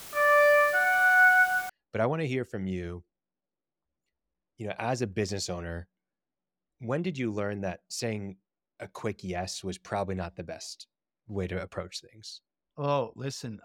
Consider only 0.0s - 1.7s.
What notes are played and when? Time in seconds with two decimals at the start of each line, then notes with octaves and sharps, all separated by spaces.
0.15 D5
0.74 F#5